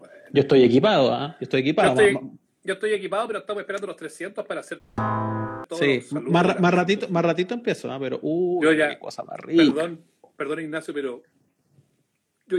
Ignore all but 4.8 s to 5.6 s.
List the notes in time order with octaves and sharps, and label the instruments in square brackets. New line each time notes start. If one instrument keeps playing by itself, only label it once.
[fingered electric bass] A2 [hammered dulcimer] C3 E3 G#3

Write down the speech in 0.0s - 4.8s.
Yo estoy equipado, ¿ah? Yo estoy equipado. Yo estoy, equipado, pero estamos esperando los 300 para hacer